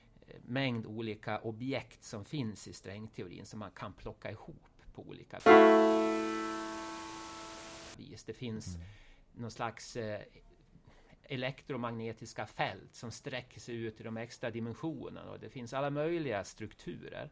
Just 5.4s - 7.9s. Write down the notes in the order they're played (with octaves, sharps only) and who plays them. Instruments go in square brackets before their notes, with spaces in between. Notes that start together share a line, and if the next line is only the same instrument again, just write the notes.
[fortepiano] A3 E4 [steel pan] F#4 E5 F5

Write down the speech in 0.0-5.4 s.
eh, mängd olika objekt som finns i strängteorin som man kan plocka ihop på olika